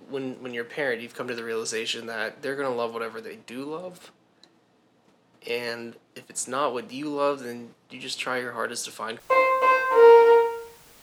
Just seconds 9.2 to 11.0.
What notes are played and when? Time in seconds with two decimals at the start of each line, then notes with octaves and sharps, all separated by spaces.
9.30 C5
9.62 C5
9.93 A#4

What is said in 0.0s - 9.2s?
when when you're a parent, you've come to the realization that they're gonna love whatever they do love. And if it's not what you love, then you just try your hardest to find